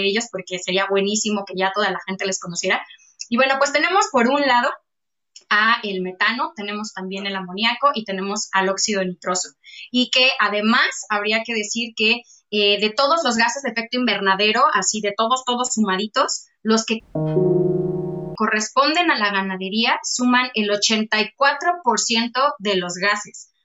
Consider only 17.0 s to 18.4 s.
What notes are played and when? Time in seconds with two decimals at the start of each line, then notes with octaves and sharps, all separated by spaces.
17.15 D#3
17.36 F#3
17.45 F3